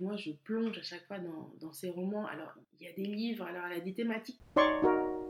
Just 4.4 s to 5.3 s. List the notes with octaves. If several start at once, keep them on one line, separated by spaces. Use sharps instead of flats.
D#4 C#5 D5 C6 C#6
D#4 F#4 A#4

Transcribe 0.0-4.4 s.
moins je plonge à chaque fois dans, dans ses romans. Alors il y a des livres, alors elle a des thématiques